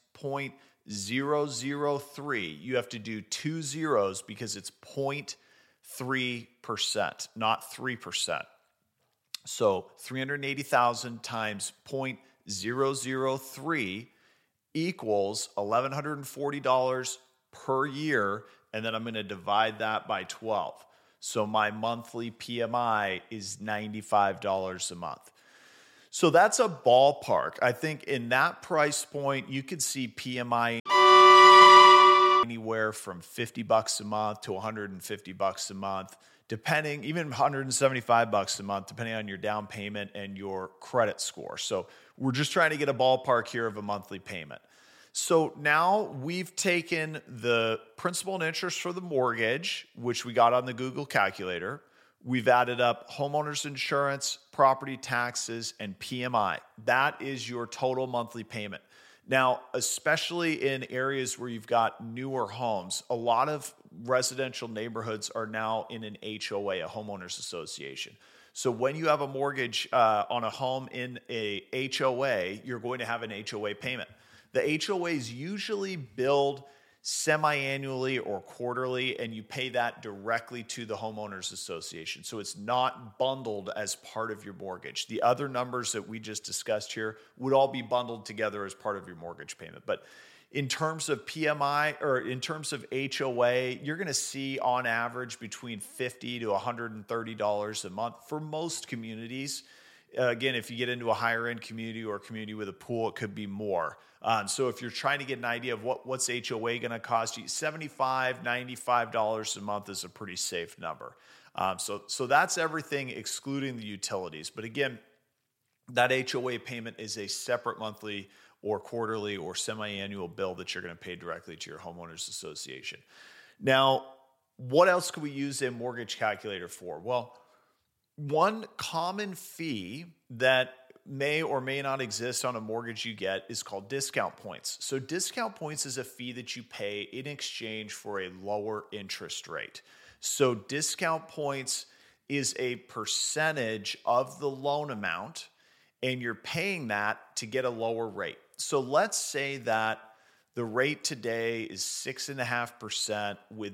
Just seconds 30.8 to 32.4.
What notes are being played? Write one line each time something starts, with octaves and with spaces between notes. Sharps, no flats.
F#4 D5 B5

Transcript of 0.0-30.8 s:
0.003. You have to do two zeros because it's 0.3%, not 3%. So 380,000 times 0.003 equals $1,140 per year. And then I'm going to divide that by 12. So my monthly PMI is $95 a month. So that's a ballpark. I think in that price point, you could see PMI